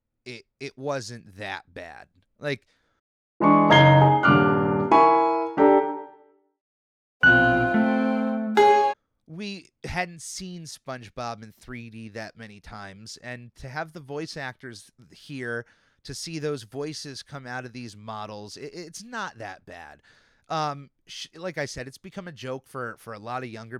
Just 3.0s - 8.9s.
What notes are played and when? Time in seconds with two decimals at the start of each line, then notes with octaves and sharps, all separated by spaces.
3.40 E3 G#3 D4 C#6
3.69 F#1 D#4 A#5 G#6 C7 G7
4.01 G#4
4.23 D#1 G2 D4 D6 F6 F#6
4.91 E4 A#4 G#5 B5 C#6
5.57 D4 G4 A4 D5 A#5
7.23 A#1 B2 C4 F4 F#6
7.74 A3 C4
8.57 G#4 C#5 G#5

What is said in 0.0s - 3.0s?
it it wasn't that bad. Like